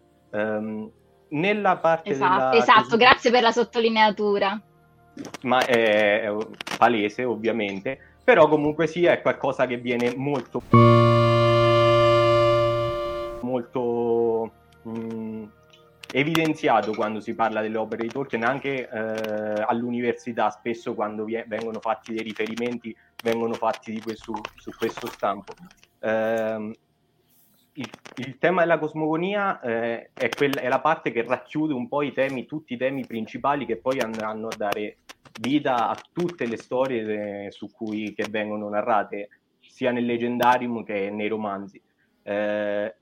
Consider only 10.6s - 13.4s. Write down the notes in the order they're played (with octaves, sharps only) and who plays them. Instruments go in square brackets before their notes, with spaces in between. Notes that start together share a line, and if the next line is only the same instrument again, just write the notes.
[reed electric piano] A#2 C#6 [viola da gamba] F4 D5